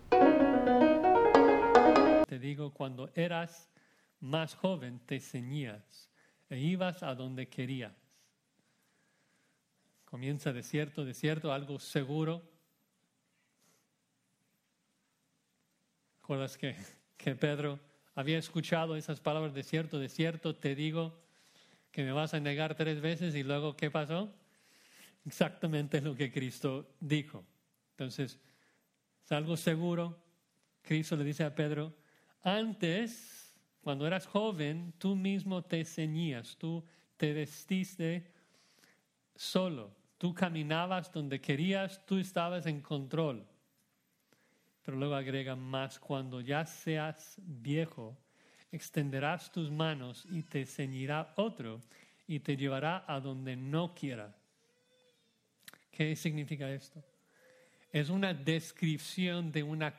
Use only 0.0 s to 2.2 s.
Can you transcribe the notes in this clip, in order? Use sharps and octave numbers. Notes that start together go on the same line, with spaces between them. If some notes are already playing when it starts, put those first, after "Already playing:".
F#4 B4
C#4
D#4
C#4
B3
B3
D#4
F#4
A#4
G#4
C#4 A#4
G#4
A#4
B3 G#4
D#4
C#4 G#4
D#4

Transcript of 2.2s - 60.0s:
te digo, cuando eras más joven te ceñías e ibas a donde querías. Comienza de cierto, de cierto, algo seguro. ¿Recuerdas que, que Pedro había escuchado esas palabras de cierto, de cierto, te digo que me vas a negar tres veces y luego ¿qué pasó? Exactamente lo que Cristo dijo. Entonces, es algo seguro. Cristo le dice a Pedro, antes, cuando eras joven, tú mismo te ceñías, tú te vestiste solo, tú caminabas donde querías, tú estabas en control. Pero luego agrega más, cuando ya seas viejo, extenderás tus manos y te ceñirá otro y te llevará a donde no quiera. ¿Qué significa esto? Es una descripción de una